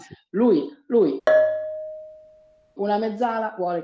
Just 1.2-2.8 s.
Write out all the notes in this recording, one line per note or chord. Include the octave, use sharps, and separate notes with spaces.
D#5